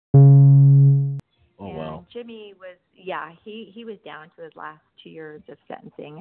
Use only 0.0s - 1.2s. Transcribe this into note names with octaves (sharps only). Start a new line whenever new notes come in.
C#3